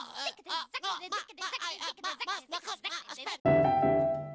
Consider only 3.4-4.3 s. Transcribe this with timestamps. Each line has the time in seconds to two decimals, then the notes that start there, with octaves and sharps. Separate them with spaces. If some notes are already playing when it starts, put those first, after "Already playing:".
3.45 E2 D3 G3 E5
3.64 G5
3.82 E2 D3 G3 E5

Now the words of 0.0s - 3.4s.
Eh, ah, ma, ah, cosa? Aspetta,